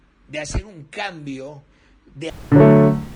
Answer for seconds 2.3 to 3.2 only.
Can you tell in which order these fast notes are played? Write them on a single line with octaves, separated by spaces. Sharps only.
D3 F#3 A3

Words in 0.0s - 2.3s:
de hacer un cambio de